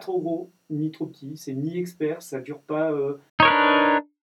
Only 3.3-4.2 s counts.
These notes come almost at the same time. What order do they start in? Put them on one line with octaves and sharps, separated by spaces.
D#4 C#5 A#4 B4 D4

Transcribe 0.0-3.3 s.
trop gros ni trop petits. C'est ni expert, ça dure pas euh,